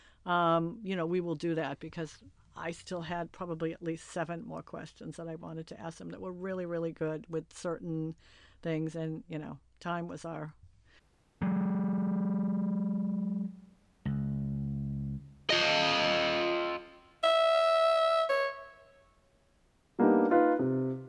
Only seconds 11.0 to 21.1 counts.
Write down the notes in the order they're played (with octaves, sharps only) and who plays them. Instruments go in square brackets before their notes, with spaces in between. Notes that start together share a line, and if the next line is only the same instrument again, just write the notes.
[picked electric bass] F#3 G#3
[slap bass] C#2
[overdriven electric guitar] F4 D#5
[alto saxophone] E5
C#5
[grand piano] G3 A#3 B3 D4 D#4 G4
D#4 F4 B4
C3